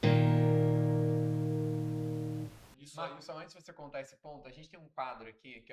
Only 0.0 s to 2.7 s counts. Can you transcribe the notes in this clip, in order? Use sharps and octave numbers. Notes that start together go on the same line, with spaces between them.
A#2 D#3 A#3